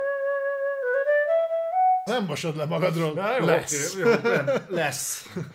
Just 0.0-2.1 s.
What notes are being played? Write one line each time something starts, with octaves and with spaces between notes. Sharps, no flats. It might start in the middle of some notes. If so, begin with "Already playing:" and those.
Already playing: C#5
B4
C#5
D5
E5
E5
F#5